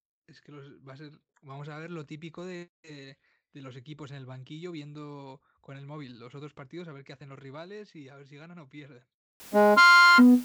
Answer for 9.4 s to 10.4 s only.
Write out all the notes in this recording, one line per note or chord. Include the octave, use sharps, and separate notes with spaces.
G#3
C6 F6
B3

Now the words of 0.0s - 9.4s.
es que va a ser, vamos a ver lo típico de, de, los equipos en el banquillo viendo con el móvil los otros partidos, a ver qué hacen los rivales y a ver si ganan o pierden